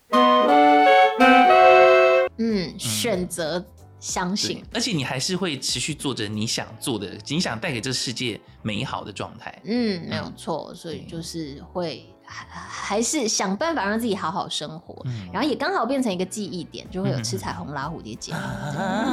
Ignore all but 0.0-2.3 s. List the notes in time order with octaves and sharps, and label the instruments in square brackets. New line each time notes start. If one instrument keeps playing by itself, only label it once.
[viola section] B3 [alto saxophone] D#5 [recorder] C6
[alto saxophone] D4 [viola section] A4 [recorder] F#5
[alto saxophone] C#5
[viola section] B3 G5 [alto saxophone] C4 [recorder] F#5
[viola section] F#4 C5 [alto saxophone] E5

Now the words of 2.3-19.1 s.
嗯，选择相信，而且你还是会持续做着你想做的，你想带给这个世界美好的状态。嗯，没有错，所以就是会还还是想办法让自己好好生活，嗯然后也刚好变成一个记忆点，就会有吃彩虹拉蝴蝶结。